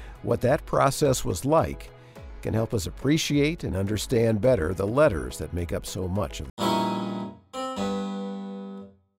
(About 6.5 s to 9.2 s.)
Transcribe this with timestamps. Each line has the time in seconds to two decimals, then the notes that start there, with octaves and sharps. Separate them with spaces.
6.58 A#1 G2 C#4 D#4 E4 C#6
7.54 C4
7.77 G2 B3